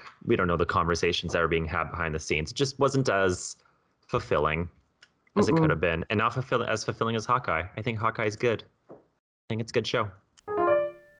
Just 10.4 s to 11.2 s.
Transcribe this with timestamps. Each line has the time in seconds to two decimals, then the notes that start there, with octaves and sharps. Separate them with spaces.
10.48 G#4
10.57 F4
10.67 D5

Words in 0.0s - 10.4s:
We don't know the conversations that are being had behind the scenes. It just wasn't as fulfilling as it Mm-mm. could have been and not fulfill- as fulfilling as hawkeye. I think hawkeye's good. I think it's a good show.